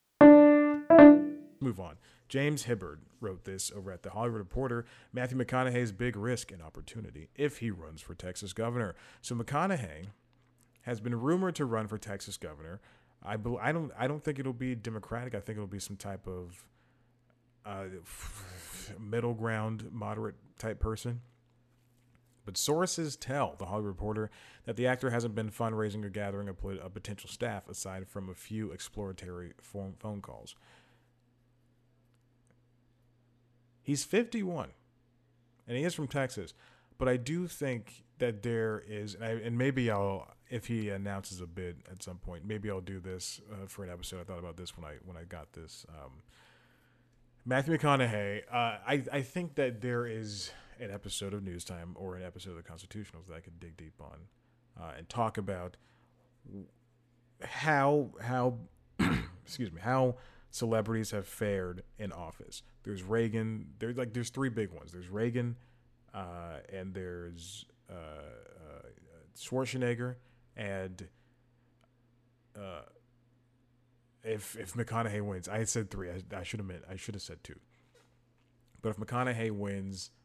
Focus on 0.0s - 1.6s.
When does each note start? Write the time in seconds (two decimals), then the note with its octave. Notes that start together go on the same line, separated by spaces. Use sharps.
0.21 D4
0.90 E4
0.98 D4